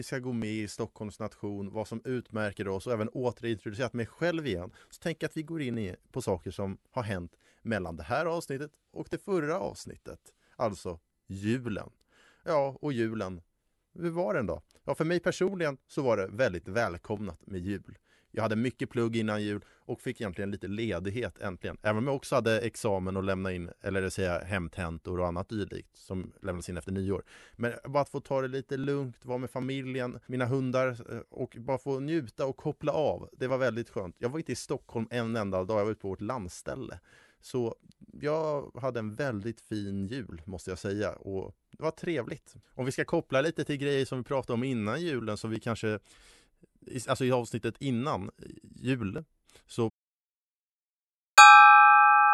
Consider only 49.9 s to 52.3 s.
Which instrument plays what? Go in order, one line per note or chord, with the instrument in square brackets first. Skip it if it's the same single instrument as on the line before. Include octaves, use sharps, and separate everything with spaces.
[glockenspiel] G#5 D6 E6 G6 D#7